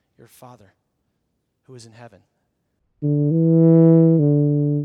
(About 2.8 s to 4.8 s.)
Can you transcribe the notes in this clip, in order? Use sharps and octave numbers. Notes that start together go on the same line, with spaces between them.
D3
E3
D3